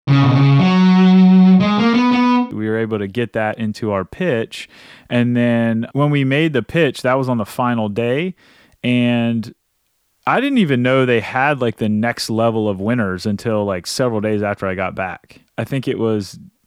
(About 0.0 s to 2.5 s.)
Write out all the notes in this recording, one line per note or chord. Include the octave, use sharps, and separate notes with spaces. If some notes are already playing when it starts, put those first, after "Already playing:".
C#3
B2
C#3
F#3
G#3
A#3
B3
B3